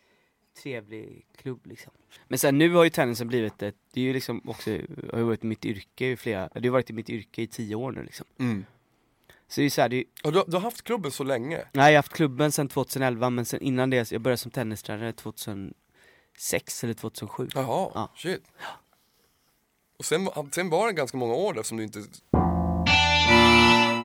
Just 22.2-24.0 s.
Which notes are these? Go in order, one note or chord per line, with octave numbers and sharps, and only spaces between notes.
A1 E2 F3
E2 D4
A#2 B5 E6